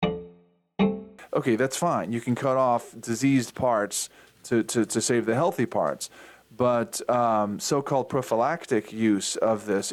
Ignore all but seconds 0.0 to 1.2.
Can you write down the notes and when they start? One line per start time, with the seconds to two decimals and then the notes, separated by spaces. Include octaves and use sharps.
0.03 F2 F3 D4
0.80 C2 C3 A3 C4